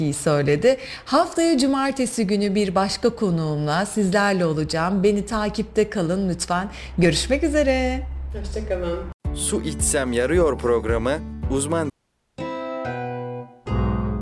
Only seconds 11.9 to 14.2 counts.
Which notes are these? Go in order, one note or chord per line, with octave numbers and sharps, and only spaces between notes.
C4 E4
B2 B4 G5
B1 G#2 G#4 A#5